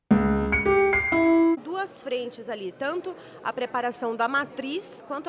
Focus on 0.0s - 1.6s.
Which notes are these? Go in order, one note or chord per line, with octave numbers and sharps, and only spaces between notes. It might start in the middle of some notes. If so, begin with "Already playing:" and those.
C#2
C#7
G4
C7
E4